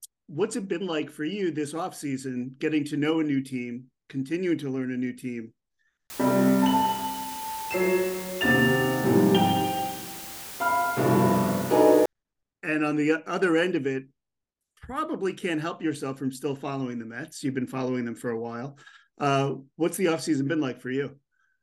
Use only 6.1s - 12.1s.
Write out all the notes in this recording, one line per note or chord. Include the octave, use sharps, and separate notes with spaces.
C3 G3
A5 F#7
F#3 C7 E7
D#2 C3 F#5 A6 F7
G#2 C3 E3 F3 G3
G5 F7 G7
F5 B5 F6
F1 C2 G2 B2 F3
D4 D#4 F#4 A4 B4 G#5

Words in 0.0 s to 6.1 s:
what's it been like for you this off season, getting to know a new team, continuing to learn a new team,